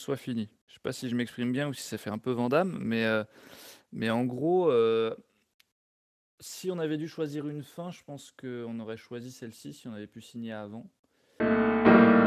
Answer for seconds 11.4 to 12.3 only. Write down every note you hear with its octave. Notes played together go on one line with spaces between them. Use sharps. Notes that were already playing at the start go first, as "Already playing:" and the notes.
Already playing: C2 A#2 A3 D#4
A#1 A2 G3 A#3 D#4